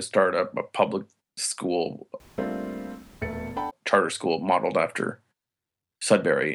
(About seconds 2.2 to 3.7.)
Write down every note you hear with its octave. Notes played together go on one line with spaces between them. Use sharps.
G3 A3 A#3 C4 D4 F4
E1 A#2 A3 B3 A6 C#7
D4 A4 F#5 G5 A5 B5